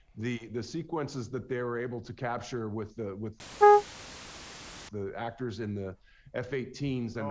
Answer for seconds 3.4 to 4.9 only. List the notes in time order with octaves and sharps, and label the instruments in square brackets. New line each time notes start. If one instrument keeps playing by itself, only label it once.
[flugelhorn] G#4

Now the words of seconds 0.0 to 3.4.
the the sequences that they were able to capture with the with